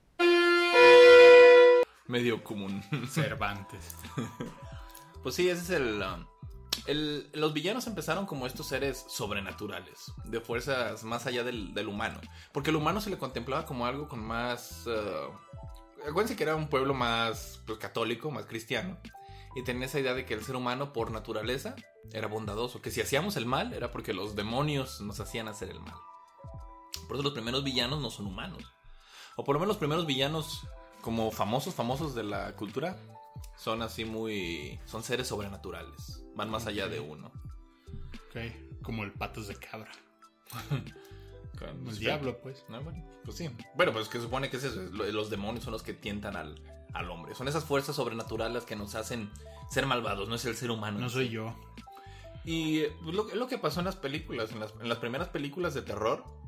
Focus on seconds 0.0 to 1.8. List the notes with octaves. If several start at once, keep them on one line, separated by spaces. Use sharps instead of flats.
F4
B4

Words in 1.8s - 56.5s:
medio común. Cervantes. Pues sí, ese es el, um, Los villanos empezaron como estos seres sobrenaturales, de fuerzas más allá del, del humano. Porque el humano se le contemplaba como algo con más... uh, acuérdense que era un pueblo más pues, católico, más cristiano. Y tenía esa idea de que el ser humano, por naturaleza, era bondadoso. Que si hacíamos el mal, era porque los demonios nos hacían hacer el mal. Por eso los primeros villanos no son humanos. O por lo menos los primeros villanos como famosos, famosos de la cultura, son así muy... Son seres sobrenaturales. Van más allá de uno. Ok, como el patas de cabra. El diablo, pues. No, bueno, pues sí. Bueno, pues que supone que es eso. Los demonios son los que tientan al, al hombre. Son esas fuerzas sobrenaturales que nos hacen ser malvados. No es el ser humano. No soy yo. Y pues, lo, lo que pasó en las películas. En las, en las primeras películas de terror,